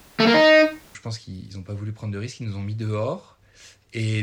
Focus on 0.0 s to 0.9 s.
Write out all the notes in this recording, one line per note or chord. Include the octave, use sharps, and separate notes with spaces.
A3
A#3
D#4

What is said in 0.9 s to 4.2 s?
je pense qu'ils n'ont pas voulu prendre de risques, ils nous ont mis dehors. Et